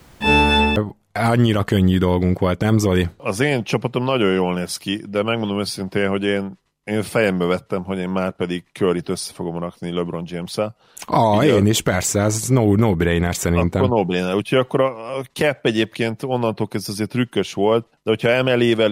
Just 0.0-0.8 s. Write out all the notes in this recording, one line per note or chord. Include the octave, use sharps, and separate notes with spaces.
D2 D3 A5